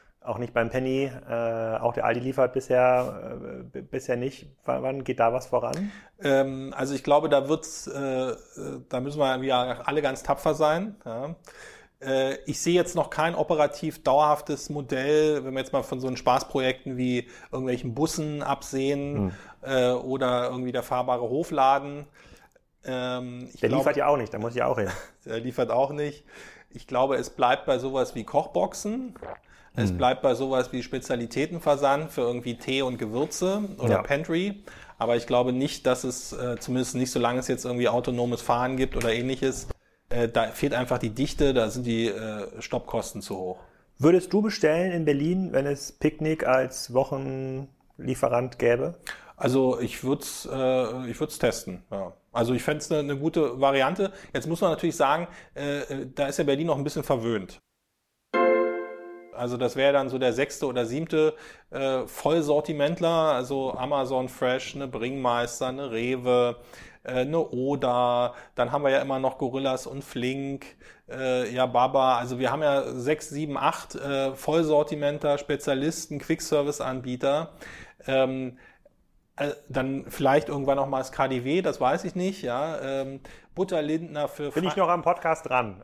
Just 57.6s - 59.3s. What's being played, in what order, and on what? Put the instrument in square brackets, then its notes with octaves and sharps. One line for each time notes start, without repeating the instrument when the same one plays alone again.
[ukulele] F4 A4 C5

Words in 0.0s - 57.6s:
auch nicht beim Penny, äh, auch der Aldi liefert bisher äh, bisher nicht. W wann geht da was voran? Ähm, also ich glaube, da wird's, äh, da müssen wir ja alle ganz tapfer sein. Ja. Äh, ich sehe jetzt noch kein operativ dauerhaftes Modell, wenn wir jetzt mal von so einen Spaßprojekten wie irgendwelchen Bussen absehen hm. äh, oder irgendwie der fahrbare Hofladen. Ähm, der glaub, liefert ja auch nicht, da muss ich auch hin. der liefert auch nicht. Ich glaube, es bleibt bei sowas wie Kochboxen. Es hm. bleibt bei sowas wie Spezialitätenversand für irgendwie Tee und Gewürze oder ja. Pantry. Aber ich glaube nicht, dass es, äh, zumindest nicht solange es jetzt irgendwie autonomes Fahren gibt oder ähnliches, äh, da fehlt einfach die Dichte, da sind die äh, Stoppkosten zu hoch. Würdest du bestellen in Berlin, wenn es Picknick als Wochenlieferant gäbe? Also ich würde es äh, ich würd's testen, ja. Also ich fände es eine, eine gute Variante. Jetzt muss man natürlich sagen, äh, da ist ja Berlin noch ein bisschen verwöhnt.